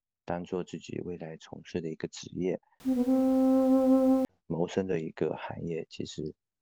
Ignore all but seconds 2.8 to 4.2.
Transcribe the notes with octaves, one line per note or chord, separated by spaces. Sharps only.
C4
B3
C4